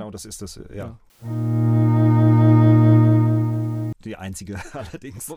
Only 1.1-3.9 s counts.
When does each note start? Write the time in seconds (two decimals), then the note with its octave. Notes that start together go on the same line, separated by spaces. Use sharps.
1.23 A#2 D#4